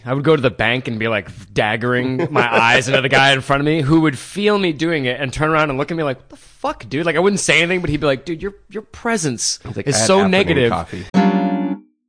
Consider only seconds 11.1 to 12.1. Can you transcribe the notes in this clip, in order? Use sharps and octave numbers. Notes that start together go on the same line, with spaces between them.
F#3 G3 A#3 C#4 D4 F4